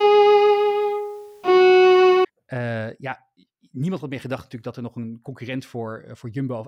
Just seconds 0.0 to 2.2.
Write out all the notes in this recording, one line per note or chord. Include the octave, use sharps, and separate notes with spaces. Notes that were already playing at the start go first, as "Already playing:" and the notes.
Already playing: G#4
F#4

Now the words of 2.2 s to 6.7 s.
Uh, ja, niemand had meer gedacht natuurlijk dat er nog een concurrent voor, uh, voor Jumbo of